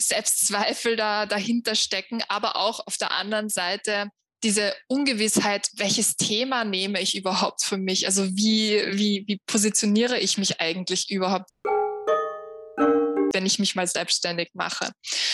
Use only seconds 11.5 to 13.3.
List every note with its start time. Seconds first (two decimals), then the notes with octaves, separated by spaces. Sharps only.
11.65 G#4 B4 G5 G#5
12.07 A4 D#5 E5 C#6
12.78 C#4 D4 A#4 D5 F5 C#6
13.16 D4 G4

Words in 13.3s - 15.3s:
wenn ich mich mal selbstständig mache?